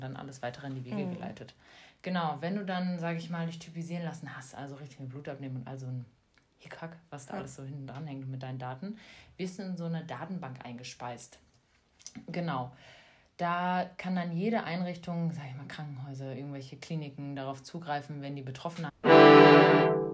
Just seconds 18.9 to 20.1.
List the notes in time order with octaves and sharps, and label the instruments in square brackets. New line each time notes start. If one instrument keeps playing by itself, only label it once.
[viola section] D3 E3 G3 G4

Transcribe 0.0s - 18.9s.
dann alles weitere in die Wege mhm. geleitet. Genau, wenn du dann, sage ich mal, dich typisieren lassen hast, also richtig mit Blut abnehmen und also ein Hickhack, was da ja. alles so hinten dran hängt mit deinen Daten, wirst du in so eine Datenbank eingespeist. Genau. Da kann dann jede Einrichtung, sage ich mal, Krankenhäuser, irgendwelche Kliniken darauf zugreifen, wenn die Betroffene